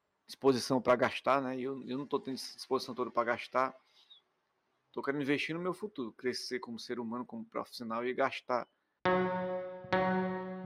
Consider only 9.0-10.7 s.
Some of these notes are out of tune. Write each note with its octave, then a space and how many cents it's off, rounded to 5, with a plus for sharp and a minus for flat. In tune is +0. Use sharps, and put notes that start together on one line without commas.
F#3 -20
F#3 +5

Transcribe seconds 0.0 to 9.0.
disposição para gastar, né? Eu, eu não estou tendo disposição toda para gastar. Estou querendo investir no meu futuro, crescer como ser humano, como profissional e gastar